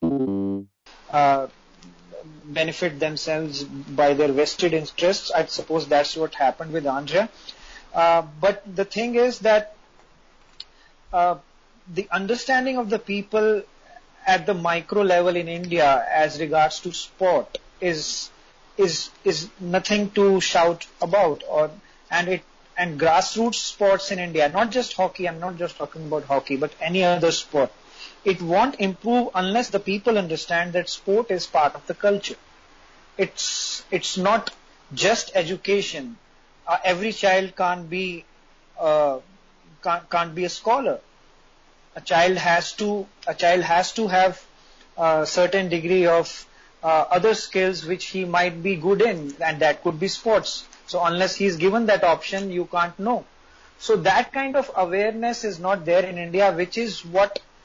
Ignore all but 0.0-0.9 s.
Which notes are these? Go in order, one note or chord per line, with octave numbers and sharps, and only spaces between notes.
E2
C#3
C3
G2